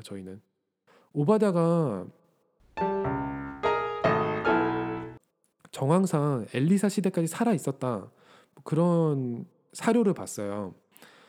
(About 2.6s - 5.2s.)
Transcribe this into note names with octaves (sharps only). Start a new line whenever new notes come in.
G3 A5
C#2
G#4 A#4 D#5 A#5
G#1 A3 D#5
B1 B3 E4 A4 G#5 F6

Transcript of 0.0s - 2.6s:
저희는 오바데아가